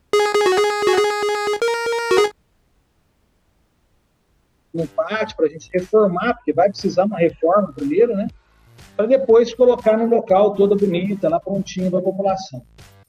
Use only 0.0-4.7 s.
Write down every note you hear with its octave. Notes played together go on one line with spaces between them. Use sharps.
G#4
G#4
F#4
G#4
F#4
G#4
A#4
F#4
G#4